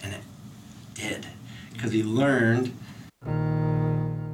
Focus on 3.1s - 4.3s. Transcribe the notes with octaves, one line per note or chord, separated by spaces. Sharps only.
A#1 D#3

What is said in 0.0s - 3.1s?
And it did. Because he learned